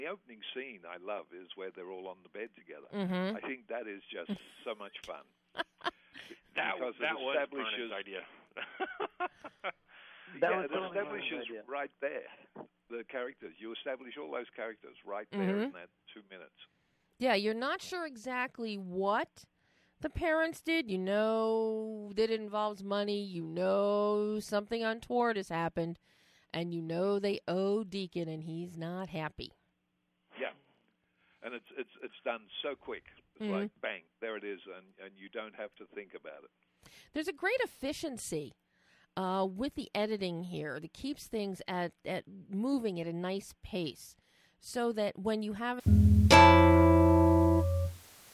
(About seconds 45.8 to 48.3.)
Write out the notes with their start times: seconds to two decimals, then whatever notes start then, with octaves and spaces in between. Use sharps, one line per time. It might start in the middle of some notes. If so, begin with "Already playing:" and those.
45.86 E2 G2 G#3
46.31 F2 F3 E4 C#5 A5 D6